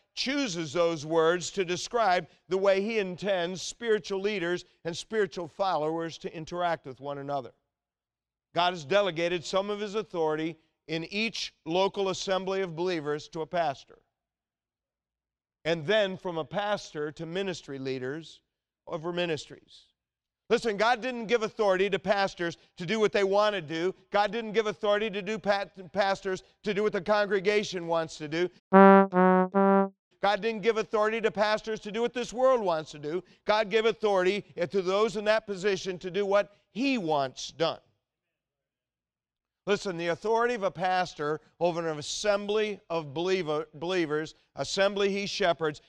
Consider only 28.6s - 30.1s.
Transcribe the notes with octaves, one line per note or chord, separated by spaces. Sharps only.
G3
F#3
G3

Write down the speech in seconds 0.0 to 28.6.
chooses those words to describe the way He intends spiritual leaders and spiritual followers to interact with one another. God has delegated some of His authority in each local assembly of believers to a pastor. And then from a pastor to ministry leaders over ministries. Listen, God didn't give authority to pastors to do what they want to do. God didn't give authority to do pastors to do what the congregation wants to do.